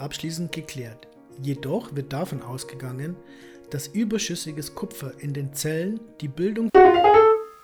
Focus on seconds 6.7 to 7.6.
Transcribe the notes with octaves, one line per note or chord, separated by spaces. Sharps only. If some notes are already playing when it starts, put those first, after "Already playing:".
F#4
F4
F5
G#4
A4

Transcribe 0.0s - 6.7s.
abschließend geklärt, jedoch wird davon ausgegangen, dass überschüssiges Kupfer in den Zellen die Bildung